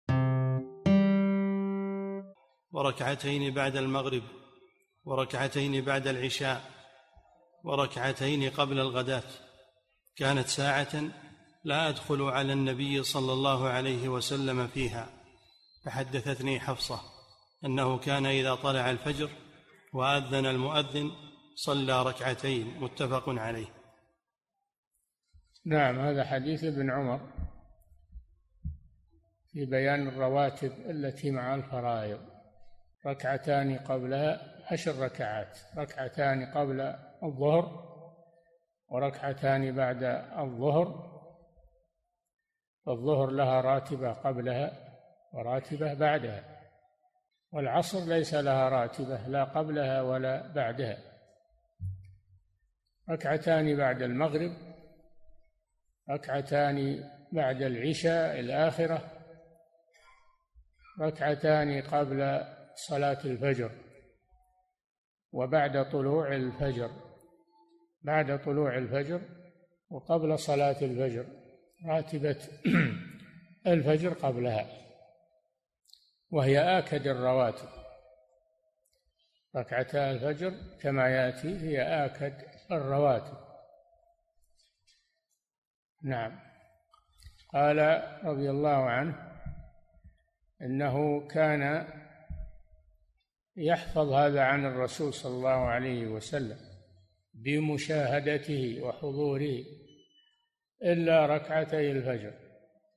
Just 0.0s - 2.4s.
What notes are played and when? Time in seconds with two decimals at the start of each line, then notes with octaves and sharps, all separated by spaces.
0.09 C3
0.86 G3